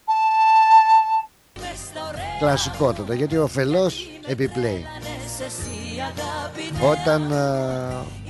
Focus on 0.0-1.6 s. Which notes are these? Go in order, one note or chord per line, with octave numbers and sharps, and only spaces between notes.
A5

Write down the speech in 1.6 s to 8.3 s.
κλασικότατα γιατί ο φελός επιπλέει. Εσύ αγάπη όταν α,